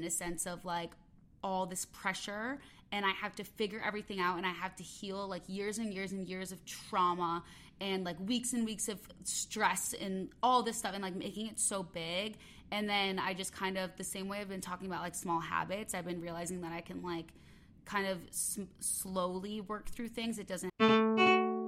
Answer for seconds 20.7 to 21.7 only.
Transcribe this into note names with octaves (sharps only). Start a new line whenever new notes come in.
A3
F#4